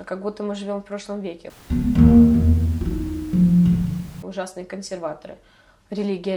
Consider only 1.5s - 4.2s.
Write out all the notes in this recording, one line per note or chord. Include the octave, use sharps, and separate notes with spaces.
C#2 B3
D#2 A#3
E2
D#4 E4
F3
D3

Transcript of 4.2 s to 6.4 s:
ужасные консерваторы. Религия,